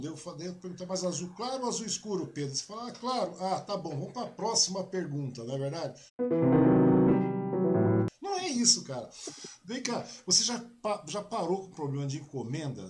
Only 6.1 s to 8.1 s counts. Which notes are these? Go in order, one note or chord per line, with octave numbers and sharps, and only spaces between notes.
B3
E3
C3
D#3
F#3
F#3
G3
F#3
E3
A2
A2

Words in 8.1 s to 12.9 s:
Não é isso, cara. Vem cá, você já, já parou com o problema de encomenda?